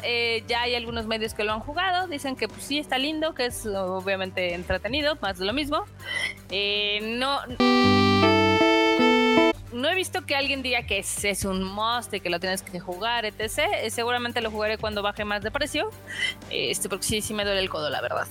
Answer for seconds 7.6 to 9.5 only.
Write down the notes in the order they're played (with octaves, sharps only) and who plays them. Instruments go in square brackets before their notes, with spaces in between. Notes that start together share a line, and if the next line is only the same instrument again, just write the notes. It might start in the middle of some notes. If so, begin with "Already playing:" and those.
Already playing: [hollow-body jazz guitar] B3 [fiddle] G4
[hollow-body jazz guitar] G2
[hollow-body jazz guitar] E4 [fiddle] A4
[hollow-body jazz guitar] E4
[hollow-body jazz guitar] B3 [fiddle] A4
[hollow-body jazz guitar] E4